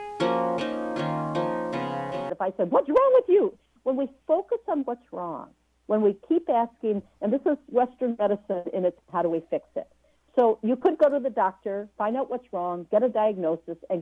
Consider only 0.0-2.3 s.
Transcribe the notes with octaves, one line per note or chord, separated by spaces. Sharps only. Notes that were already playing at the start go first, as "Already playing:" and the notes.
Already playing: G#4
F3 A#3 C#4 F#4
F3 A#3 D#4
D#3 A#3 C#4 F4
F3 A#3 D#4
C#3 F3 B3 F4
C#3 F#3 B3